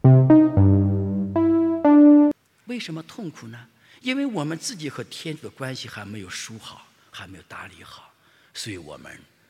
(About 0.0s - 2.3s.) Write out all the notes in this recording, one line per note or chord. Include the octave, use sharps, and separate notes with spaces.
C3
D#4
G2
E4
D4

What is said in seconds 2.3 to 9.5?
为什么痛苦呢？因为我们自己和天主的关系还没有梳好，还没有打理好，所以我们